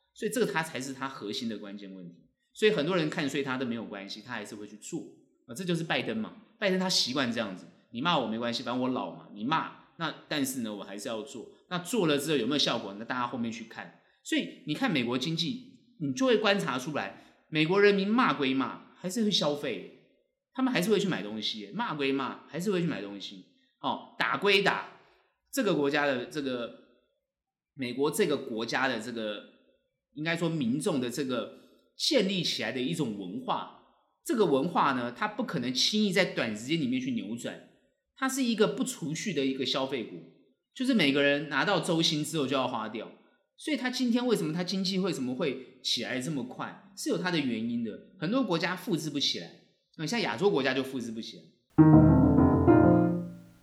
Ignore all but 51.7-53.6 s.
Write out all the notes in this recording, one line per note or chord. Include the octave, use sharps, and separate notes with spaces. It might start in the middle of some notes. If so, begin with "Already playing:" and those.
D#3
E1
F2
D3
F1
F1
A#2 D#4 F4
F3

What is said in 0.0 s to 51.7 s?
所以这个它才是它核心的关键问题。所以很多人看衰它都没有关系，他还是会去做啊，这就是拜登嘛。拜登他习惯这样子，你骂我没关系，反正我老嘛，你骂那但是呢，我还是要做。那做了之后有没有效果？那大家后面去看。所以你看美国经济，你就会观察出来，美国人民骂归骂，还是会消费，他们还是会去买东西，骂归骂，还是会去买东西。哦，打归打。这个国家的这个美国这个国家的这个应该说民众的这个建立起来的一种文化，这个文化呢，它不可能轻易在短时间里面去扭转，它是一个不储蓄的一个消费国，就是每个人拿到周薪之后就要花掉，所以它今天为什么它经济为什么会起来这么快，是有它的原因的。很多国家复制不起来，像亚洲国家就复制不起来